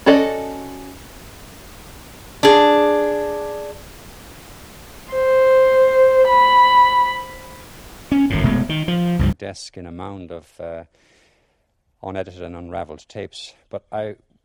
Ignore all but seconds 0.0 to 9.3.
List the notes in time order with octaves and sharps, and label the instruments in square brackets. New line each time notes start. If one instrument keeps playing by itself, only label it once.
[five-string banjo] C#4 F#4 A4 D5 D#5
[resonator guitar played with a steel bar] D4 G#4
[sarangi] C5
B5
[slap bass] C#4
G#1 F#2 A2
F1 B2 G#3 A3
D#3
F3
C#2 G2 F3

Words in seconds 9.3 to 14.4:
desk in a mound of uh, unedited and unravelled tapes. But I